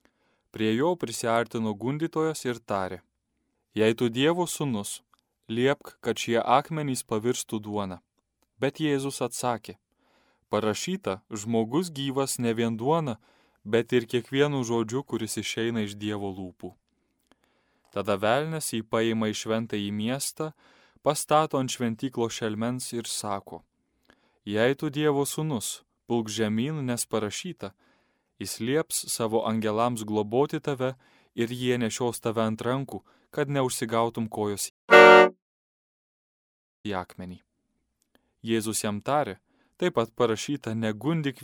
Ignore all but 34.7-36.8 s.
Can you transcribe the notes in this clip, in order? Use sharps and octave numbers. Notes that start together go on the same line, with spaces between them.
F#3 A#3 D4 F#4 A#4